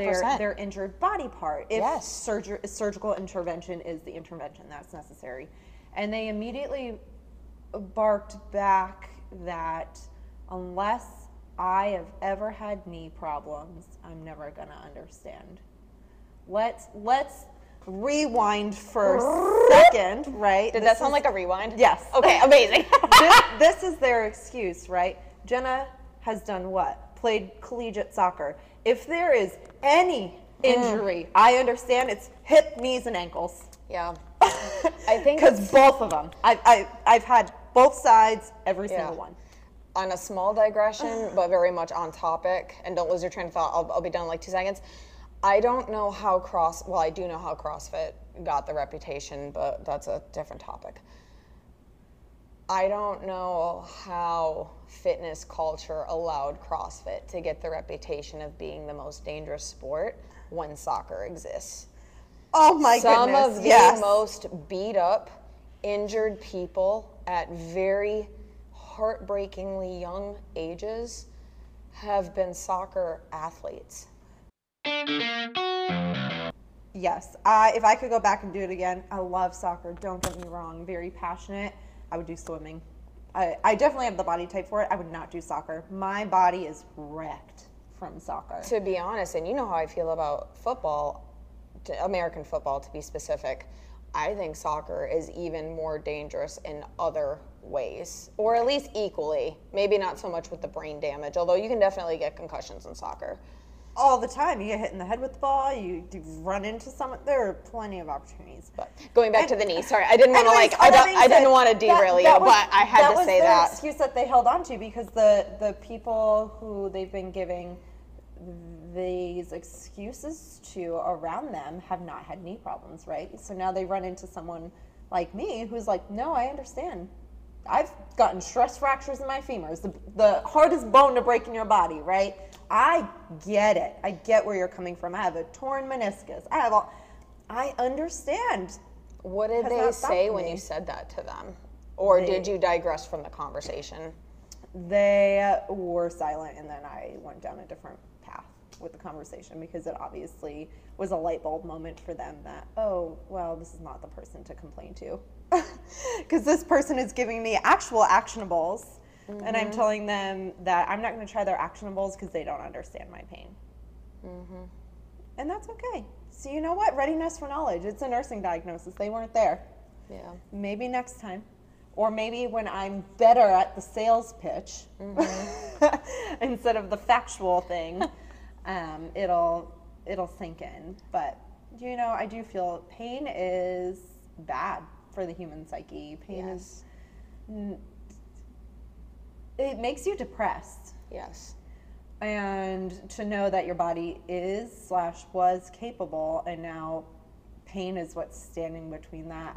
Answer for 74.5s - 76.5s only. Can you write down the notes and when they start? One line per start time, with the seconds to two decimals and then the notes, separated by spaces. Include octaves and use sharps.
74.86 D4
75.08 D3
75.20 A#3
75.56 F#4
75.89 F2
76.15 C2
76.30 E2